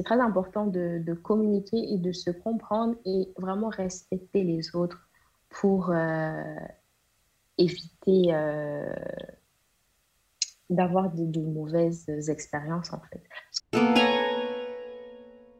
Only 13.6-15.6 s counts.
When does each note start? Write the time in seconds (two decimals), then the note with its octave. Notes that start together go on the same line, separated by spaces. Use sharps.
13.73 A#3 B3 A4
13.95 B4 C#5 G#5 A#5